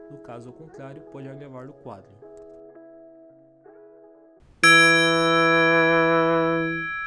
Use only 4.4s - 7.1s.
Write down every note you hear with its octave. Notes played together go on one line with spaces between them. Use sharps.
E3 E6 G#6 D7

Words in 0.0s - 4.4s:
no caso ao contrário, pode agravar o quadro.